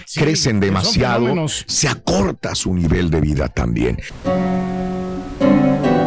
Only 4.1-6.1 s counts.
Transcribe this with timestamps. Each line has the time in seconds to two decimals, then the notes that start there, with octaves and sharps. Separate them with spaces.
4.24 C#3 F#3 C#4
5.41 D3 G3 C4 C#4
5.83 A#2 E3 B3 F#4 G4 E5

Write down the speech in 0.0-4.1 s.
crecen demasiado, se acorta su nivel de vida también.